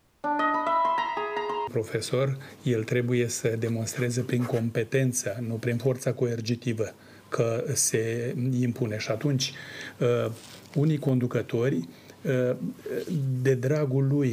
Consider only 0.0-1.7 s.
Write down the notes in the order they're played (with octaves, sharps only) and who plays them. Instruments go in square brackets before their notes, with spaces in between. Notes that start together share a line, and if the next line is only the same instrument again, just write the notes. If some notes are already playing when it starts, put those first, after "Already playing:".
[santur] D4
D#5
B5
E5
C6
A#5
G#4
A#5
C6